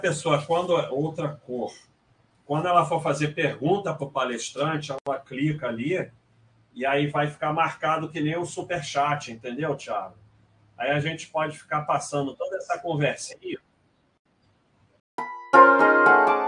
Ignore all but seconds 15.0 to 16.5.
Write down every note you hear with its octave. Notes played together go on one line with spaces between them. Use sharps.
B5
C#4 F4 A#4 C5
D#4 G#4 D#5
A3 G#4 F#5
A5 D6